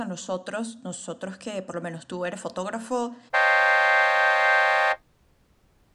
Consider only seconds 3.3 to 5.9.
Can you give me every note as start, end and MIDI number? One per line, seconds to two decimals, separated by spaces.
3.34 4.92 72
3.34 4.92 73
3.34 4.92 75
3.34 4.92 77
3.34 4.92 79
3.34 4.92 81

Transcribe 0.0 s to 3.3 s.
nosotros, nosotros que por lo menos tú eres fotógrafo,